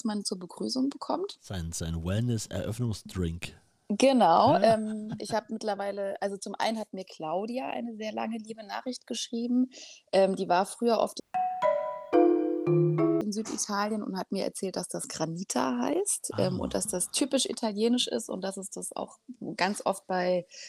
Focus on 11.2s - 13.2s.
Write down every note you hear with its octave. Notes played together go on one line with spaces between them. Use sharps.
F#5
D5 D#5 B5
D#4 F4 A4 B4 F5
D#3 F4
E4 G#4 E5